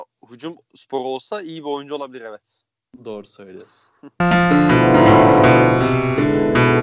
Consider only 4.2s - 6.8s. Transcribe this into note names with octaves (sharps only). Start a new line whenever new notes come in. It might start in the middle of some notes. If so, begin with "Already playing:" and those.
Already playing: F3
F3
D3
D2 B2 D3 F3 B3 E4
G#2
A2
B2
C3
G#2 D3 G#3 B3 E4 A4
B2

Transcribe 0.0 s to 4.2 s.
hücum sporu olsa iyi bir oyuncu olabilir evet. Doğru söylüyorsun.